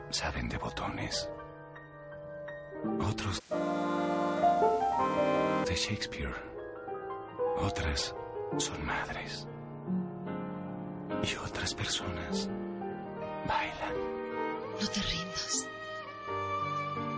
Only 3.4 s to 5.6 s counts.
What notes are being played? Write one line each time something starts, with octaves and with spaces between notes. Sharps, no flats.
G2 F3 A#3 D4 F4 D#5
D#5
F5
A4
G5
A#5
G2 D#3 G3 C4 C6
D5
D#5